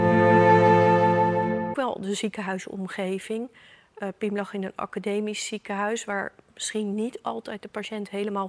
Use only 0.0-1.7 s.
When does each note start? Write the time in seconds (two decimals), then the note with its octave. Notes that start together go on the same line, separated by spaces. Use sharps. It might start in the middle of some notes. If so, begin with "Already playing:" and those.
Already playing: A2 F3 A4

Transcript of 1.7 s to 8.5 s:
wel de ziekenhuisomgeving. Uh, Pim lag in een academisch ziekenhuis... waar misschien niet altijd de patiënt helemaal